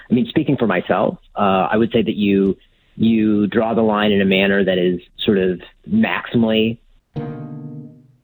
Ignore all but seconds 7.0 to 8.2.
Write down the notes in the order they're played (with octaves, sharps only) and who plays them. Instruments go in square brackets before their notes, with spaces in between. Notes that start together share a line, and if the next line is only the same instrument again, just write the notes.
[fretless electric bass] B2 D3 D#3 A#3